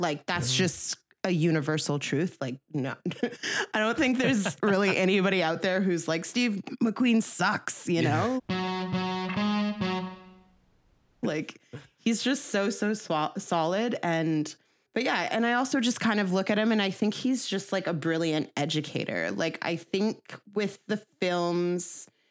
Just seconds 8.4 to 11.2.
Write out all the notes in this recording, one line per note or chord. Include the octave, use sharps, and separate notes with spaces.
F#3
F#3
G#3
F#3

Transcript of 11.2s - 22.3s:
Like, he's just so, so swa- solid. And, but yeah, and I also just kind of look at him and I think he's just like a brilliant educator. Like, I think with the films,